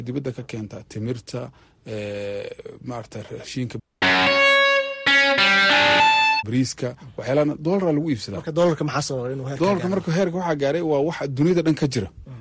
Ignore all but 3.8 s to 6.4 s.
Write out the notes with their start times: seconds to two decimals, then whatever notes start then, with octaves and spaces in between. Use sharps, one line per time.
4.03 F#2
4.27 C#5
5.07 C#4
5.38 G3
5.71 D4 G#4
6.00 A5